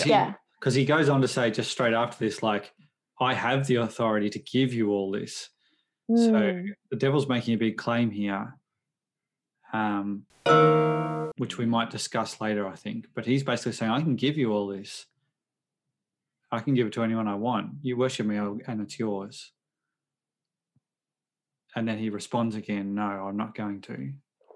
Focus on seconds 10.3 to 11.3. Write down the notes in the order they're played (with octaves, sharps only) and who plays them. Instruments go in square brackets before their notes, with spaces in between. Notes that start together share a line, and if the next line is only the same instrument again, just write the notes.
[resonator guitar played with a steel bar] D#3 A#3 [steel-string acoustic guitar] E3 C4 A#4 [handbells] C#5 E6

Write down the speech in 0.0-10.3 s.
he yeah, because he goes on to say just straight after this, like, I have the authority to give you all this. So Mm. the devil's making a big claim here, um,